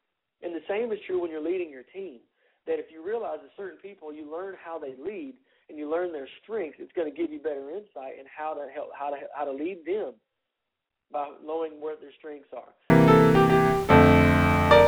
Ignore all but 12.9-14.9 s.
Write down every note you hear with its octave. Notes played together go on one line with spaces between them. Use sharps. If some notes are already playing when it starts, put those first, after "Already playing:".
Already playing: C3 E3 A#3
A4
G4
G4
F2 D3 A3 A4
A#4 D5